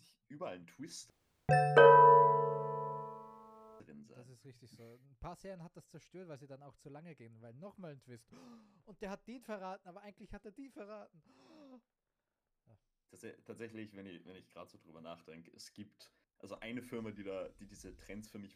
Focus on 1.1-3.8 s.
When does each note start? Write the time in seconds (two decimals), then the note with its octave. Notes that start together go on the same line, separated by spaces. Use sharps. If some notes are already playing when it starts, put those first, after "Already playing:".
1.49 D3 C5 A6
1.77 A3 A#4 C#5 B5 D#6